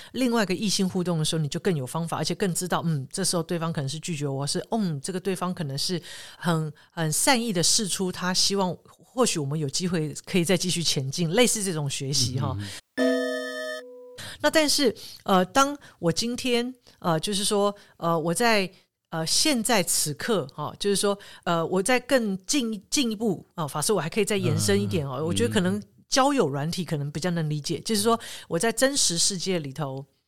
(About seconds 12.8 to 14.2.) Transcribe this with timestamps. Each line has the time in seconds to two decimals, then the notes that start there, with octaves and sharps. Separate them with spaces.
12.98 C4 B4 D#5 E5 A6